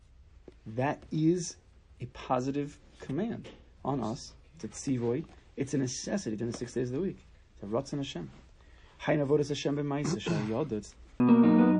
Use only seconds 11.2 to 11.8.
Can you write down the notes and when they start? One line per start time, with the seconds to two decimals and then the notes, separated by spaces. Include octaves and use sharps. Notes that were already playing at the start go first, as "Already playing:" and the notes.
Already playing: B2
11.29 A#3
11.43 F#2 D#4
11.58 B3